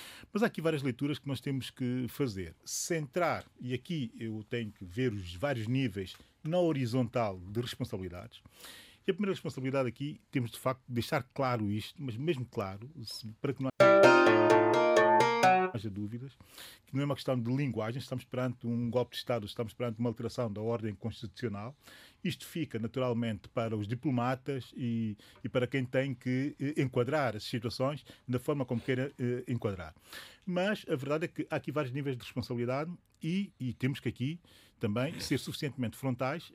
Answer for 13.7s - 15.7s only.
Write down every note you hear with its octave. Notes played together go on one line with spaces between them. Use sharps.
G3 E4
C4 D#4 F4
A2
A2
A#3
A2
A#3
F#3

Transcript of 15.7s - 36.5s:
haja dúvidas, que não é uma questão de linguagem, estamos perante um golpe de Estado, estamos perante uma alteração da ordem constitucional. Isto fica naturalmente para os diplomatas e, e para quem tem que eh, enquadrar as situações da forma como queira eh, enquadrar. Mas a verdade é que há aqui vários níveis de responsabilidade e, e temos que aqui também ser suficientemente frontais